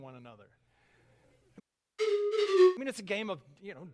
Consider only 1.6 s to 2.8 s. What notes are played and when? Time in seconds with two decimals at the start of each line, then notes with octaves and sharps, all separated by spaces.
1.99 A4
2.08 G#4
2.31 A4
2.37 G#4
2.46 G4
2.56 F#4